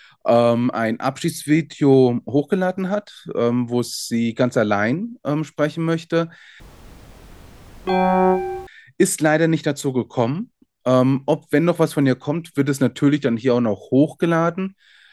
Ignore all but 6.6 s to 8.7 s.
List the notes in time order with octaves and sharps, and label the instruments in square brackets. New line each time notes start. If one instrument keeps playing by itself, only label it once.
[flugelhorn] F#3 [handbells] F#4 G5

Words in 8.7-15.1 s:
Ist leider nicht dazu gekommen. Ähm, ob, wenn noch was von ihr kommt, wird es natürlich dann hier auch noch hochgeladen.